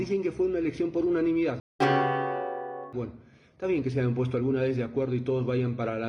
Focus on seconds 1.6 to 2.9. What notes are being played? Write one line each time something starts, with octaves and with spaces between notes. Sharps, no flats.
C#3 B3 C#4 F#4 G4